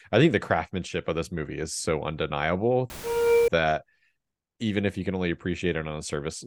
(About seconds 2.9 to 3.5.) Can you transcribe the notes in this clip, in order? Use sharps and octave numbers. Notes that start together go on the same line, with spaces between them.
A#4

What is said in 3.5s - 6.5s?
that even if you can only appreciate it on a surface